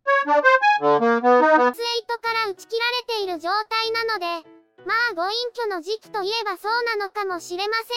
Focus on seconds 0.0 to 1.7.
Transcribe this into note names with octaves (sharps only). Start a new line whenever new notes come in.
C#5
D4
C5
G#5
D3
A#3
B3
D#4
B3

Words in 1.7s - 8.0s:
から打ち切られている状態なので、まあご隠居の時期といえばそうなのかもしれま